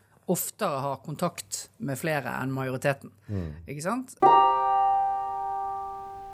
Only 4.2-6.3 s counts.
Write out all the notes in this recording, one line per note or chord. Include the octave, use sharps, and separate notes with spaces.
G4 A#5